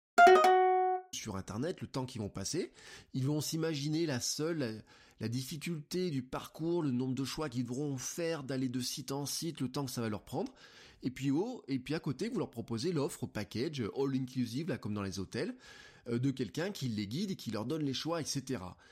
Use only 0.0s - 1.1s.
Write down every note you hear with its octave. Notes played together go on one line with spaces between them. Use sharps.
F5
F#4
D#5
F#4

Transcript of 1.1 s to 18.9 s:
sur internet, le temps qu'ils vont passer, ils vont s'imaginer la seule, la, difficulté du parcours, le nombre de choix qu'ils devront faire d'aller de site en site, le temps que ça va leur prendre. Et puis haut, et puis à côté, vous leur proposez l'offre package all inclusive, là comme dans les hôtels, euh, de quelqu'un qui les guide et qui leur donne les choix, etc.